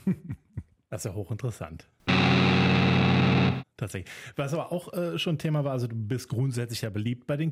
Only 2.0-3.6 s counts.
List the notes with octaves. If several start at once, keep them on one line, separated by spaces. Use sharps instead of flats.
F#2 C3